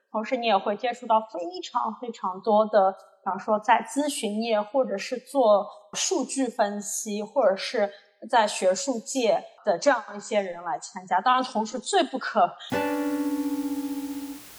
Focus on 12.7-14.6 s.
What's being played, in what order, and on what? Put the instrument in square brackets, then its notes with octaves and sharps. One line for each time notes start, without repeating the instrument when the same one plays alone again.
[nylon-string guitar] C#4 D4 B4 D5 A5